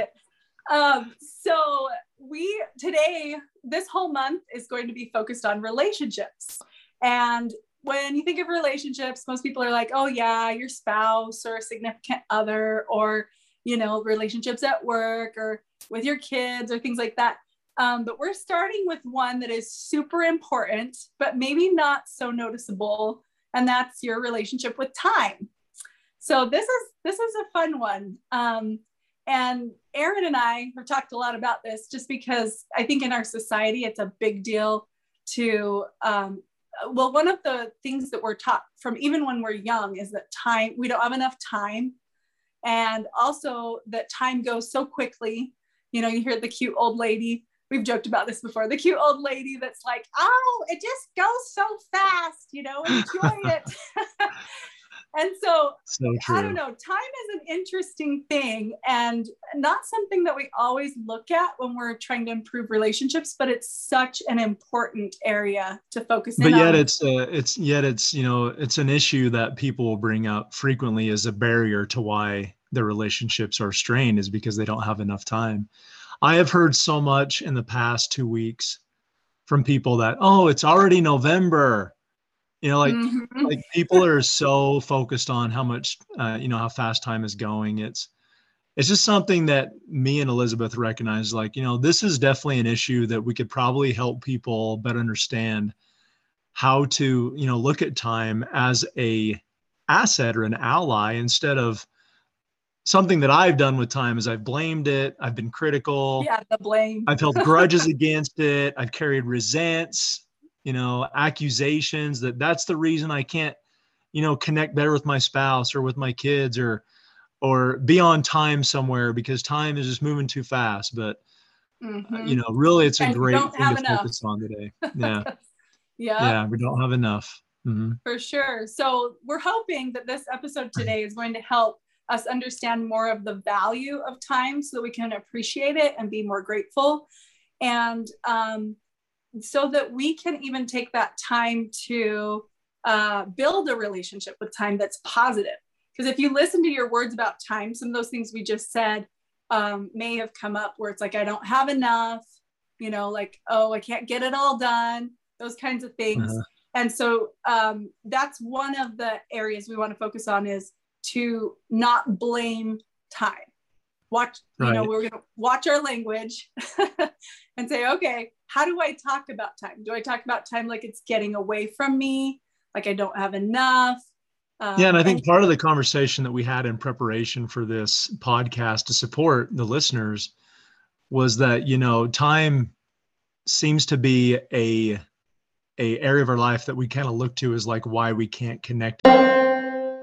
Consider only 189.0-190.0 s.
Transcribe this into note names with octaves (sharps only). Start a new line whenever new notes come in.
C4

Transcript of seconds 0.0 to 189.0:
it. Um, so we today, this whole month is going to be focused on relationships. And when you think of relationships, most people are like, oh, yeah, your spouse or a significant other, or, you know, relationships at work or with your kids or things like that. Um, but we're starting with one that is super important, but maybe not so noticeable, and that's your relationship with time. So this is this is a fun one. Um, and Aaron and I have talked a lot about this just because I think in our society it's a big deal to um, well, one of the things that we're taught from even when we're young is that time, we don't have enough time. And also that time goes so quickly. You know, you hear the cute old lady. We've joked about this before. The cute old lady that's like, oh, it just goes so fast, you know, enjoy it. And so, so I don't know, time is an interesting thing and not something that we always look at when we're trying to improve relationships, but it's such an important area to focus but yet on. it's uh, it's yet it's you know it's an issue that people bring up frequently as a barrier to why their relationships are strained is because they don't have enough time. I have heard so much in the past 2 weeks from people that oh it's already November you know like mm-hmm. like people are so focused on how much uh, you know how fast time is going it's it's just something that me and elizabeth recognize like you know this is definitely an issue that we could probably help people better understand how to you know look at time as a asset or an ally instead of something that I've done with time is I've blamed it, I've been critical. Yeah, the blame. I've held grudges against it, I've carried resents, you know, accusations that that's the reason I can't, you know, connect better with my spouse or with my kids or or be on time somewhere because time is just moving too fast. But mm-hmm. you know, really, it's a and great thing to enough. focus on today. Yeah, yeah, yeah. We don't have enough. Mm-hmm. For sure. So we're hoping that this episode today is going to help us understand more of the value of time so that we can appreciate it and be more grateful. And um, so that we can even take that time to uh, build a relationship with time that's positive. Because if you listen to your words about time, some of those things we just said um, may have come up where it's like, I don't have enough, you know, like, oh, I can't get it all done, those kinds of things. Uh-huh. And so um, that's one of the areas we want to focus on is to not blame time. Watch, right. you know, we're going to watch our language and say, okay, how do I talk about time? Do I talk about time like it's getting away from me? Like I don't have enough? Um, yeah, and I think part of the conversation that we had in preparation for this podcast to support the listeners was that you know time seems to be a a area of our life that we kind of look to as like why we can't connect